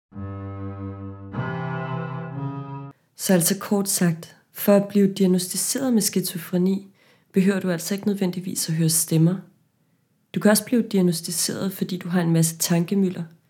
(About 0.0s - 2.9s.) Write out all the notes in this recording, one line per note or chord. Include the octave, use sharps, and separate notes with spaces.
G2
C3 E3
C#3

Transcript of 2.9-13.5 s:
Så altså kort sagt, for at blive diagnostiseret med skizofreni, behøver du altså ikke nødvendigvis at høre stemmer. Du kan også blive diagnostiseret, fordi du har en masse tankemøller,